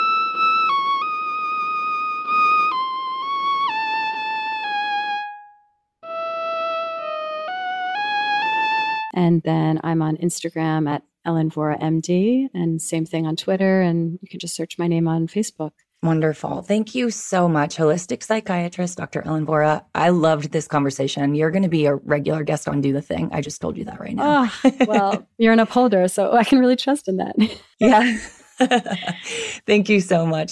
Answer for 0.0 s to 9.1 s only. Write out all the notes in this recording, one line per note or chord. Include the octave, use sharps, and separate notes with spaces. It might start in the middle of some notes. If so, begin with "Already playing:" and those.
Already playing: E6
E6
C#6
D#6
D#6
C6
C#6
A5
A5
G#5
E5
D#5
F#5
G#5
A5